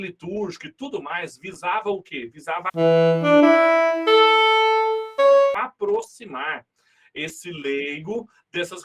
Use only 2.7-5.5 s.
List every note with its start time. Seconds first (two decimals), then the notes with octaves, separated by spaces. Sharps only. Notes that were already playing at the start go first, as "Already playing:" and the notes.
2.77 E3
3.23 D4
3.42 E4
4.07 A4
5.18 C#5